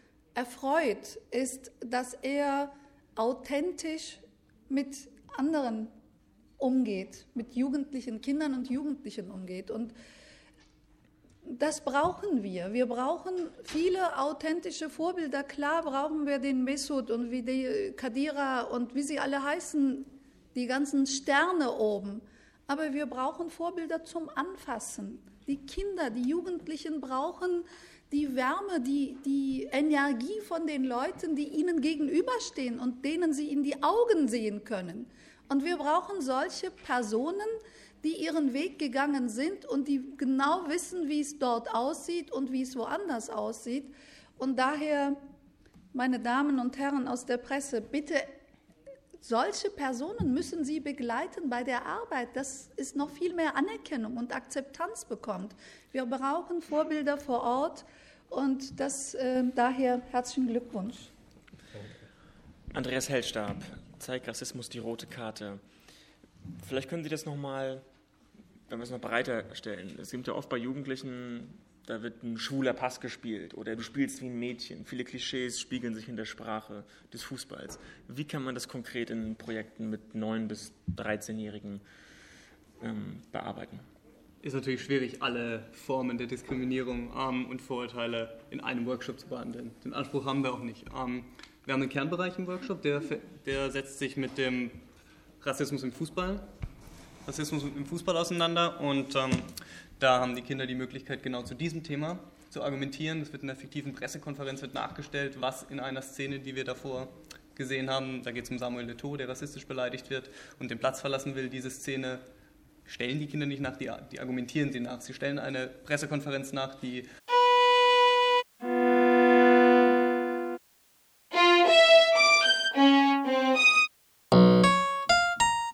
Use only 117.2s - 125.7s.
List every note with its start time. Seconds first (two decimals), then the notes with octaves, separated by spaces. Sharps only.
117.30 B4
118.66 B3 F4
121.34 F4
121.68 E5
122.16 D6
122.45 G6
122.77 C#4
123.25 C4
123.57 D#6
124.32 B1
124.64 C#5
125.10 F5
125.40 A#5